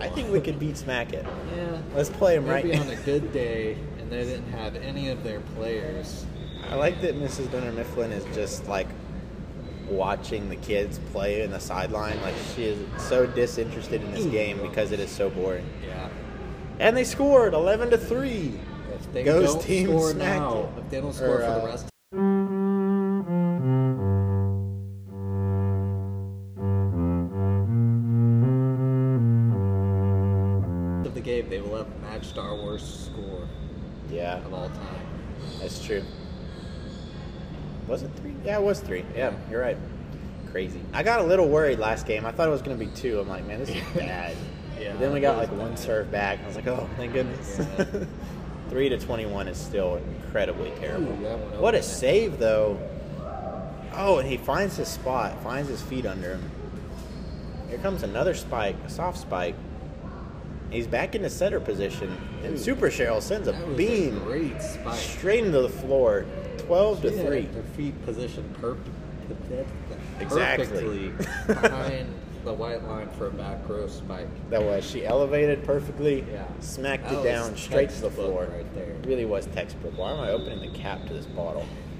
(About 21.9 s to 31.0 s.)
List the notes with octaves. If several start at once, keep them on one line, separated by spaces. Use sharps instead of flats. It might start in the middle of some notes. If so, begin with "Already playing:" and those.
G3
G3
F3
C3
G2
G2
G2
F2
G2
A#2
A#2
C3
C3
A#2
G2
F2